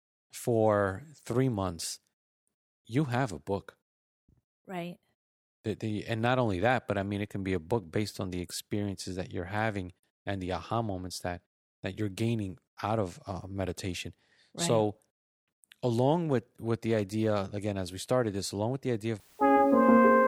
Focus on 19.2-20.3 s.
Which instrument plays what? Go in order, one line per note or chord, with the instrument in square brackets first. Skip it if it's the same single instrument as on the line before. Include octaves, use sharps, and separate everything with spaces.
[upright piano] C#4 [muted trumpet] G#4
[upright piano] C#4
[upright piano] A#3 [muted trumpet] C5
[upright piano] A#3
G#4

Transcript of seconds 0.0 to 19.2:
for three months, you have a book. Right. And not only that, but I mean, it can be a book based on the experiences that you're having and the aha moments that, that you're gaining out of uh, meditation. Right. So, along with, with the idea, again, as we started this, along with the idea of